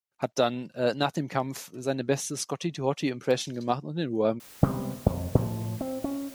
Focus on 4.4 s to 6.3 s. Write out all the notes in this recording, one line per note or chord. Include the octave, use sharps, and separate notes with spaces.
C3 G3 G#3 B3
F2
A2 F3
C4
C#4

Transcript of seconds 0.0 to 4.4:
hat dann äh, nach dem Kampf seine beste Scotty Tuhoti Impression gemacht und den Worm